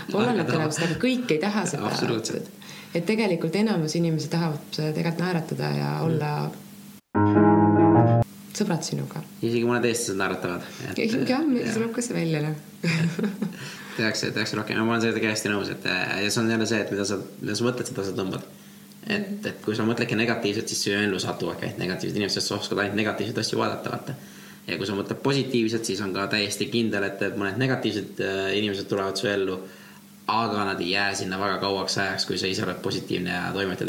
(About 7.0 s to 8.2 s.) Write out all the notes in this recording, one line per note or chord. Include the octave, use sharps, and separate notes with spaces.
G#2
E3 G#3
G#2
E3 G#3
A#2